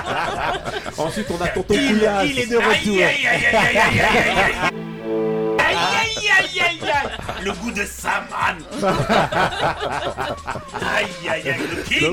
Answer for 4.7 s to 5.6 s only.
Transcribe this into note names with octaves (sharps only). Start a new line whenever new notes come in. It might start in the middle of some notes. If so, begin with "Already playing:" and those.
Already playing: E3 A3 E4 G4
A2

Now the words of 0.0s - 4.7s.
Ensuite, on a Tonton il, Il est de retour. Aïe, aïe, aïe,